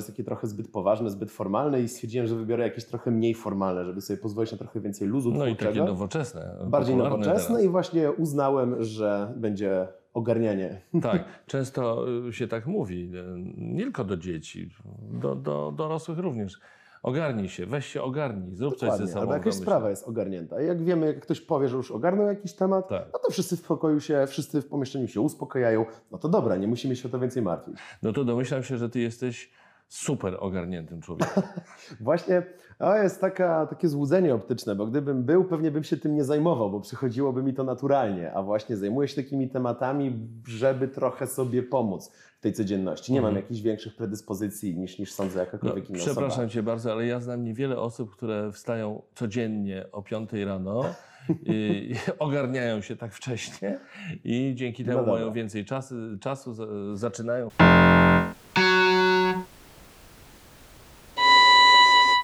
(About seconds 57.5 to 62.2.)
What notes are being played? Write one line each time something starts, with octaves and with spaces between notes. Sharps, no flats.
F1
F#3
B5